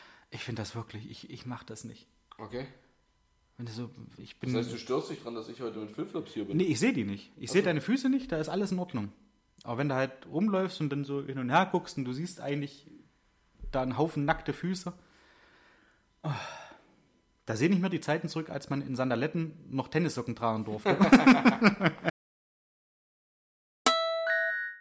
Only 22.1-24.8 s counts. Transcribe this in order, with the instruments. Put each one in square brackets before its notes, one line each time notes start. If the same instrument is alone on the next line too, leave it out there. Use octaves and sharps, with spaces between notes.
[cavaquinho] E5
[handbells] F#6 G#6 A#6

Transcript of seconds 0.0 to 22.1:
Ich finde das wirklich, ich, ich mache das nicht. Okay. Wenn du so, ich bin. Das heißt, du störst dich dran, dass ich heute mit Flipflops hier bin? Nee, ich sehe die nicht. Ich sehe deine Füße nicht, da ist alles in Ordnung. Aber wenn du halt rumläufst und dann so hin und her guckst und du siehst eigentlich da einen Haufen nackte Füße, oh, da sehe ich mir die Zeiten zurück, als man in Sandaletten noch Tennissocken tragen durfte.